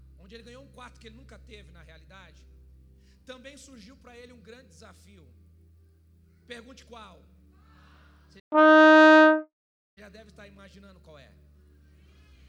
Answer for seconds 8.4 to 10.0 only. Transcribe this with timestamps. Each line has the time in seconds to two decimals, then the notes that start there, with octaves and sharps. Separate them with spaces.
8.55 D#4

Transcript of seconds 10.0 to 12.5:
já deve estar imaginando qual é.